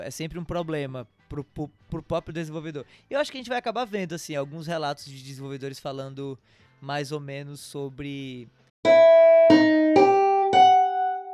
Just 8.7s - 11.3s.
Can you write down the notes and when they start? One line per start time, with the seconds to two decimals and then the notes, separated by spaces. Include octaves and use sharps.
8.85 E4
9.50 D#4
9.96 G4
10.53 F#5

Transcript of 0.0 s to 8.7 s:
É sempre um problema pro, pro, pro próprio desenvolvedor. E eu acho que a gente vai acabar vendo, assim, alguns relatos de desenvolvedores falando mais ou menos sobre,